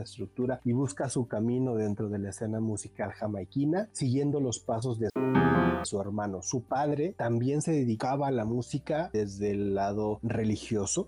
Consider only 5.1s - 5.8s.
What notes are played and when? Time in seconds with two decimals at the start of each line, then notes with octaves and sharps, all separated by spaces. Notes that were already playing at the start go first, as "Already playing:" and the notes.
5.16 C3
5.35 E2
5.55 F3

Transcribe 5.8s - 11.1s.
su hermano. Su padre también se dedicaba a la música desde el lado religioso.